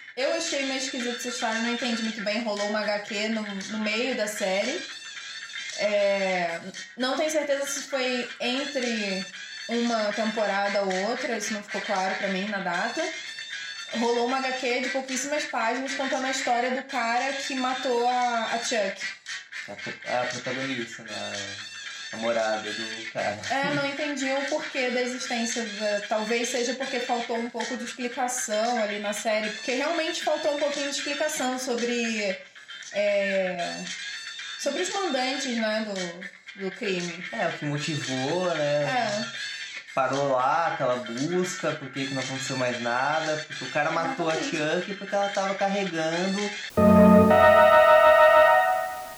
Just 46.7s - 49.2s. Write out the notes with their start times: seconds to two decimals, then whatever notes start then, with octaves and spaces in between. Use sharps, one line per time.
46.77 F#2 A3 D#5
47.30 D#5 E5 F#5 A#5